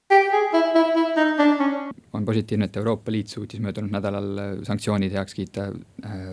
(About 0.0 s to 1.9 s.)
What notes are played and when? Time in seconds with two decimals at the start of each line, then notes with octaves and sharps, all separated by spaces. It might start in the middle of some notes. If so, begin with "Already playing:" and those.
0.11 G4
0.32 G#4
0.53 E4
0.75 E4
0.96 E4
1.17 D#4
1.39 D4
1.59 C#4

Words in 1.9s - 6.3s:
on positiivne, et Euroopa Liit suutis möödunud nädalal äh, sanktsioonid heaks kiita